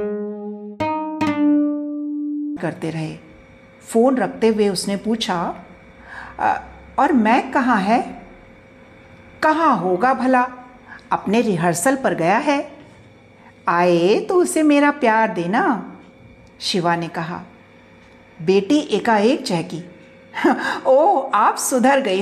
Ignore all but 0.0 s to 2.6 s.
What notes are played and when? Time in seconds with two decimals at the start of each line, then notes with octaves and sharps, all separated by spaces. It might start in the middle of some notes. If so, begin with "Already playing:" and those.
Already playing: G#3
0.80 D#4
1.21 D#4
1.27 D4